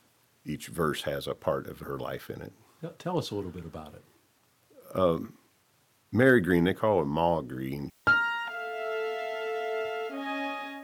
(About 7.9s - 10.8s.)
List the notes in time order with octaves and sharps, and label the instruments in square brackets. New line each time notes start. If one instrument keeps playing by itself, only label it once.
[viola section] A#5 [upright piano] F6
[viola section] A4 E5 F5
C#4 D#5 G#5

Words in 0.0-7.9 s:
each verse has a part of her life in it. Tell us a little bit about it um, Mary Greene, they call her Ma Greene.